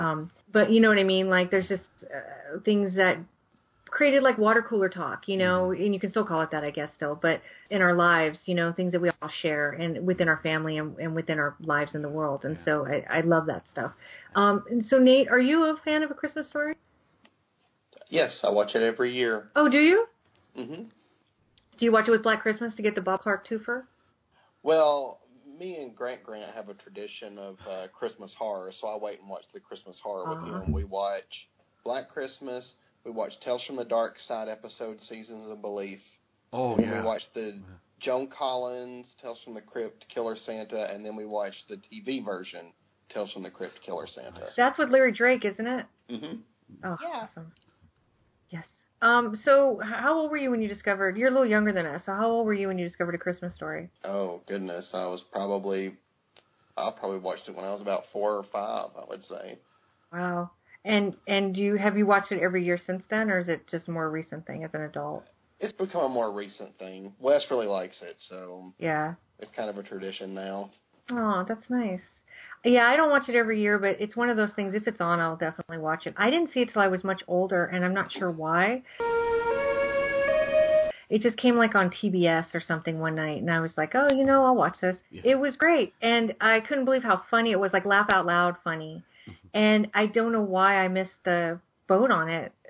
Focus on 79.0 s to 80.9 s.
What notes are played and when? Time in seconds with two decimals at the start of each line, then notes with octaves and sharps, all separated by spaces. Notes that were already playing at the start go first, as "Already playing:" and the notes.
Already playing: A#4
79.51 C#5
80.28 D#5